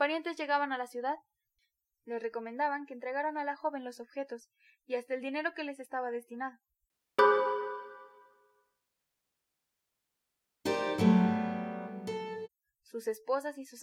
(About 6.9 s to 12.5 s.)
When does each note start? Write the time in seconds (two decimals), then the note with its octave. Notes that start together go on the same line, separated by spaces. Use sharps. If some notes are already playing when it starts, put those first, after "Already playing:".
7.19 G#4 C5 B5 D6 F#6 G6
10.65 D#4 G4 A#4 C5 D5
10.98 F#3 G3 A3 B3
12.07 A4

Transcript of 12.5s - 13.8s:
Sus esposas y sus